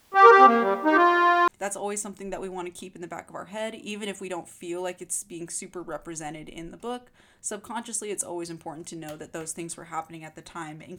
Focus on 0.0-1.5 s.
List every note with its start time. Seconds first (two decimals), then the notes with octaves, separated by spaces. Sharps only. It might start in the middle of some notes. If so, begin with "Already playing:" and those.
0.14 G4
0.24 A#4
0.30 G4
0.39 C4
0.46 A#3
0.61 G3
0.85 D#4
0.92 G4
0.96 F4